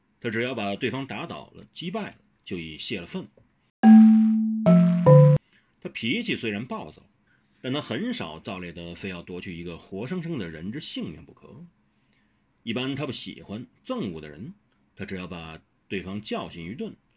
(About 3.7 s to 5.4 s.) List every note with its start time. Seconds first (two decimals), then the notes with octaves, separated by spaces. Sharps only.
3.83 A3
4.66 F3
5.06 D3